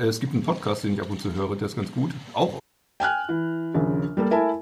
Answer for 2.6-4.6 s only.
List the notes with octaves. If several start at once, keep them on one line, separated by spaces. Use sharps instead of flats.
G5 G#5 F6 F#6
E3
A#1 D#2 C#3
G3 A#3 A4
A3 E4 A#4 E5 G#5 A5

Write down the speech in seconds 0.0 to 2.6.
Äh, Es gibt einen Podcast, den ich ab und zu höre, der ist ganz gut. Auch